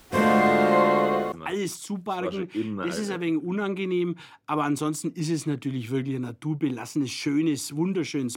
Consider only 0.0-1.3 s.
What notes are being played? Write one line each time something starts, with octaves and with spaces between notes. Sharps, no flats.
D3 G#3 A3 B3 F4 F#4 C5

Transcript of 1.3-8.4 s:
immer. alles zuparken. Immer, das ist ein wenig unangenehm, aber ansonsten ist es natürlich wirklich ein naturbelassenes, schönes, wunderschönes